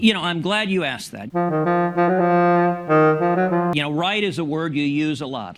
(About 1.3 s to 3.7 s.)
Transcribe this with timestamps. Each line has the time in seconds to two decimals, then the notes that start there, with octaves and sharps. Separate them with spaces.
1.35 F3
1.50 D#3
1.65 F3
1.97 F3
2.08 F#3
2.20 F3
2.89 D#3
3.20 F3
3.36 F#3
3.51 F3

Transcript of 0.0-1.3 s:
You know, I'm glad you asked that.